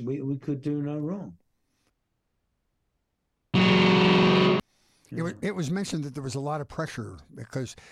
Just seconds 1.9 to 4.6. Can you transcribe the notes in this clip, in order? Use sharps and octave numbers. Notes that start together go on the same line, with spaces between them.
F#3 G#3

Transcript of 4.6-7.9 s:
It was, it was mentioned that there was a lot of pressure because